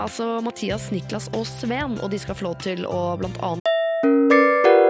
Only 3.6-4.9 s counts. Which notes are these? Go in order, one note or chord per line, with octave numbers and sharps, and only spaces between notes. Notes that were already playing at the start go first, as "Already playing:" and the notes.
E5
C#4 A#4
B4 D5 D6 A6 C7 C#7
F4 G4 A#4 B4 D5 F#5